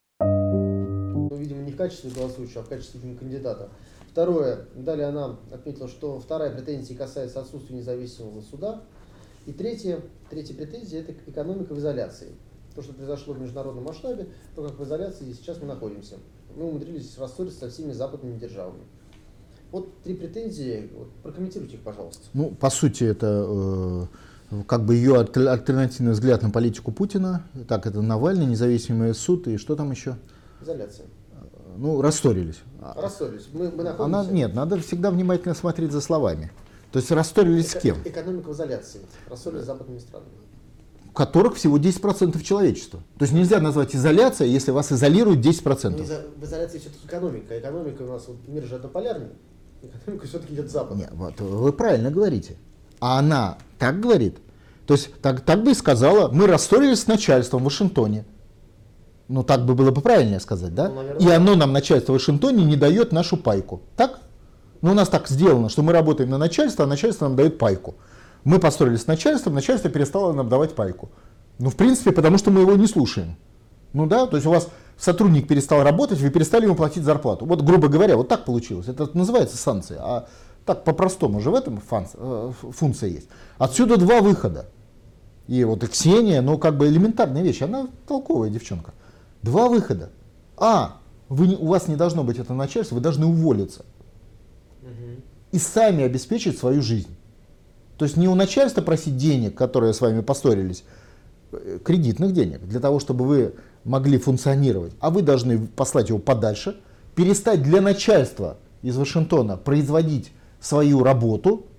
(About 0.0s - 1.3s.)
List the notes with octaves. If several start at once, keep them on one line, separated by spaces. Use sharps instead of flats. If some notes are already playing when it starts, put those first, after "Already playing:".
G2 D#5
G3
G2
D3